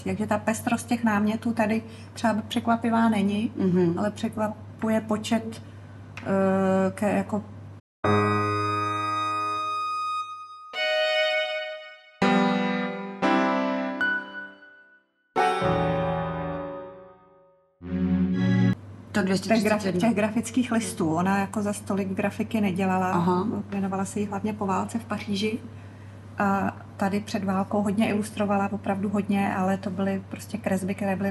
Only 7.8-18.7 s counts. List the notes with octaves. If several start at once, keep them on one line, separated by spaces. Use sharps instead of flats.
G#2 D#6
D#5 F#5
F3 G3 B3
G3 C4 D4 E4
F#6
F#3 F#4 G4 A4 F#5 G#5
A#1 E2 C#5 D#6
F2 F#3
A#2 F#3 C#4 G#6 B6